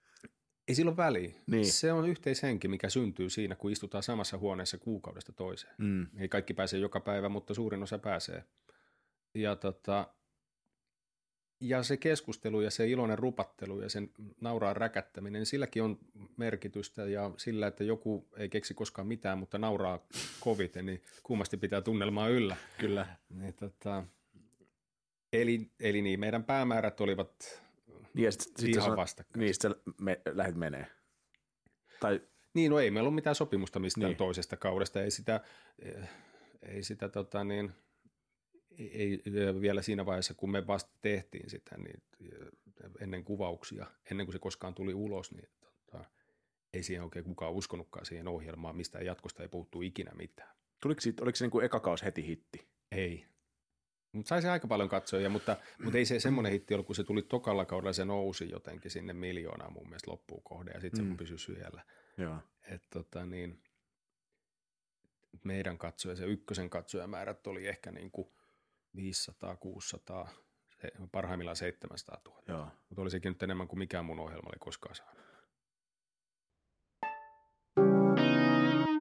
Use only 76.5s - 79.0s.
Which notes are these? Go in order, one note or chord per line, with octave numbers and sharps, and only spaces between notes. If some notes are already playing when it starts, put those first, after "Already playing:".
A5
C#3 E3 G3 C#4 G4
B3 D#4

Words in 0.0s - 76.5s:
ei silloin väliä. Niin. Se on yhteishenki, mikä syntyy siinä, kun istutaan samassa huoneessa kuukaudesta toiseen. Mm. Ei kaikki pääse joka päivä, mutta suurin osa pääsee. Ja, tota, ja se keskustelu ja se iloinen rupattelu ja sen nauraa räkättäminen, silläkin on merkitystä ja sillä, että joku ei keksi koskaan mitään, mutta nauraa koviten, niin kummasti pitää tunnelmaa yllä. Kyllä. Niin, tota, eli, eli niin, meidän päämäärät olivat Niin, ja sit, sit ihan sanot- vastakkain. Niin, sit sä me, lähdet menee. Tai Niin, no ei meillä ole mitään sopimusta mistään Niin. niin. toisesta kaudesta, ei sitä, eh, ei sitä tota niin, ei vielä siinä vaiheessa, kun me vasta tehtiin sitä, niin eh, ennen kuvauksia, ennen kuin se koskaan tuli ulos, niin tota, ei siihen oikein kukaan uskonutkaan siihen ohjelmaan, mistä jatkosta ei puuttu ikinä mitään. tuliko siitä, oliko se niin kuin eka kausi heti hitti? Ei. Mutta sai se aika paljon katsojia, mutta, mutta ei se semmoinen hitti ollut, kun se tuli tokalla kaudella, se nousi jotenkin sinne miljoonaan mun mielestä loppuun kohde ja sitten Mm. se pysyi siellä. Joo. Et tota niin, meidän katsoja, se ykkösen katsojamäärät oli ehkä niin kuin 500, 600, se- parhaimmillaan 700 000. Joo. Mutta oli sekin nyt enemmän kuin mikään mun ohjelma oli koskaan saanut.